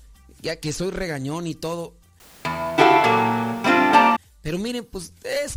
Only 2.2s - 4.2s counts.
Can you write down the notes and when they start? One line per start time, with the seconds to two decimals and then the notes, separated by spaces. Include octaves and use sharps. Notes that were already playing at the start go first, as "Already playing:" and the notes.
2.45 E2
2.78 E4 F#4 G4 A4 D#5 F5
3.04 A#2 F#3 A#3
3.64 G3 A3 C4 D4 F4
3.93 A#3 G4 C5 D5 A5 A#5